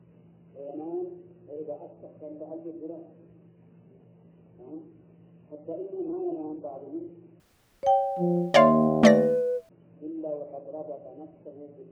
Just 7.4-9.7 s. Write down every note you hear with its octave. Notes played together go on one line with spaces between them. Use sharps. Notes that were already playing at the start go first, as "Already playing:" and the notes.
C#5 G5
F3
D#2 A#3 C#5 D5 E5 F5 C6
A3 B4 D5 A#6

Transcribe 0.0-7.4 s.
وينام فإذا أصبح كان لعل فلان حتى إنه ما ينام بعضهم